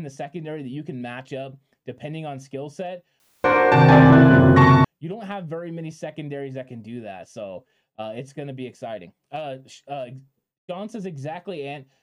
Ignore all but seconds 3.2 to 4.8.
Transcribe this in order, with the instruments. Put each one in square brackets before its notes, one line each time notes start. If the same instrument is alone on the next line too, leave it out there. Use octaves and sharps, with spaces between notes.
[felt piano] D4 [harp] F#4 A#4 D5 [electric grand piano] C5
[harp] C3 G4 [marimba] D#3 [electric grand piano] A5
[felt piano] F#1 A5 A6 [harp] A3 C4 [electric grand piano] D5 G#5
[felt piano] E4 E5 F#6
F#2 A#2 C#3
[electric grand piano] A5 C#6 A#6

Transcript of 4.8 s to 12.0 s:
you don't have very many secondaries that can do that. So uh, it's going to be exciting. Uh, uh, John says exactly, and